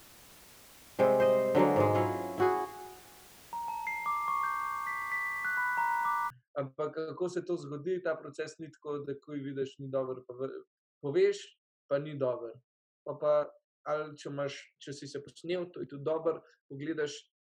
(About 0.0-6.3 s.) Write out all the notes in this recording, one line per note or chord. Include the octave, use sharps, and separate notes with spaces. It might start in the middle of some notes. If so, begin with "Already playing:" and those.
C3 G3 G#3 C4
C5 D#5
D3 F#3 G#3 A#3
G#2 B2 G#3
F#3 C#4 E4 F4
E4 F#4 G#4
A#5
A5
C7
D6
C#6
G6
B6
B6
F#6
B5
A#5
D6